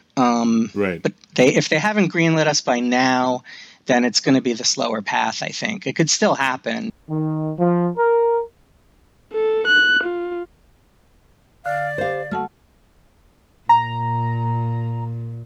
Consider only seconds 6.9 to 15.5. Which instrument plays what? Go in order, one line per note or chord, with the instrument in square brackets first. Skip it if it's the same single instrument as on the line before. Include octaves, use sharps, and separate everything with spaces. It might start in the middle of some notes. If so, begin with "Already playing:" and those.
[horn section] D#3
F3
A#4
[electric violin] A4
F#6
F4
[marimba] D3 [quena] D5 [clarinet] F5
[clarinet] G4 [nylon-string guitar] C5 F5
[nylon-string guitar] A3 [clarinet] F#4 [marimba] F#5 A5 F6
[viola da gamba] A#2 [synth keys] A#5